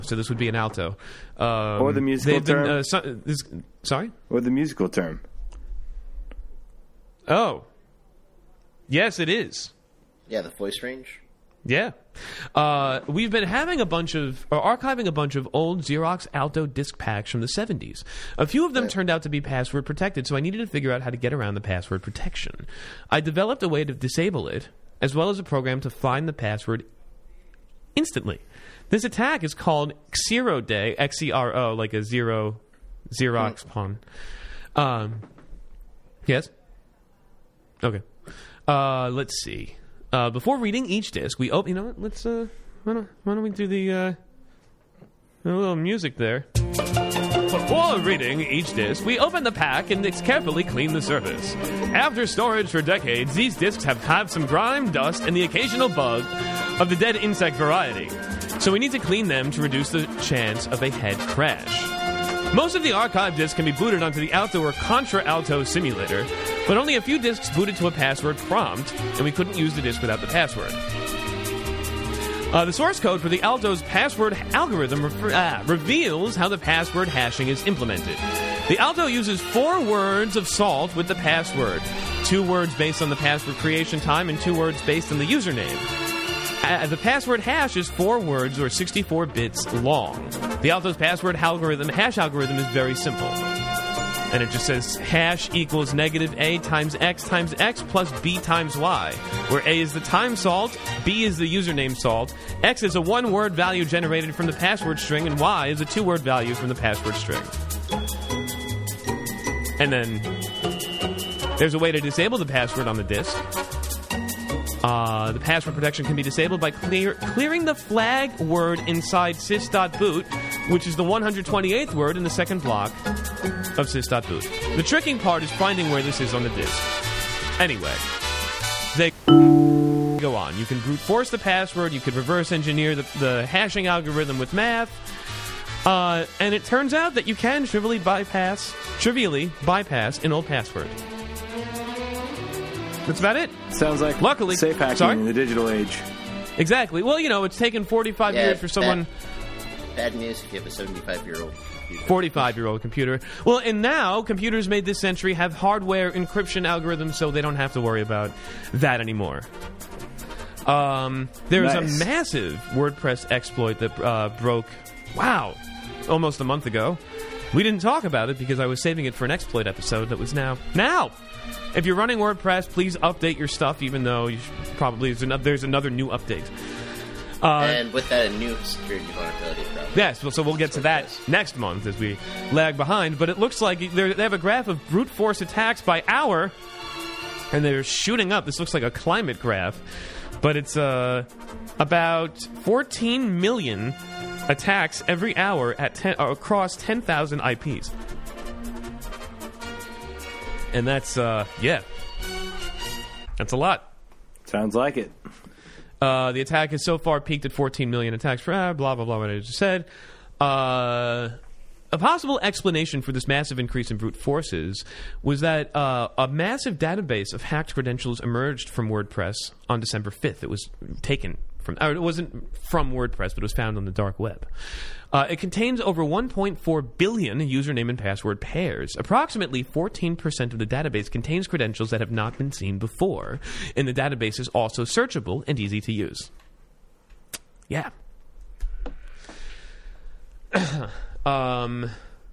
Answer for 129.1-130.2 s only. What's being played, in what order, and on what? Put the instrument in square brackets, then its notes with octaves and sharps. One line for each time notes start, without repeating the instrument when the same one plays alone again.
[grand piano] D3 [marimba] E4